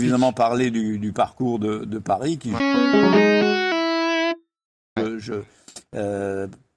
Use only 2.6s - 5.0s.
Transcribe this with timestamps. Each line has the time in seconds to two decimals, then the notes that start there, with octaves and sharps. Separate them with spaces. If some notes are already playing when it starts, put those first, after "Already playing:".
Already playing: C#4
2.74 B3
2.93 G#3
3.03 F#3
3.13 G#3 D#4
3.42 F#4
3.72 E4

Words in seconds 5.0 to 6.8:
je, je, euh,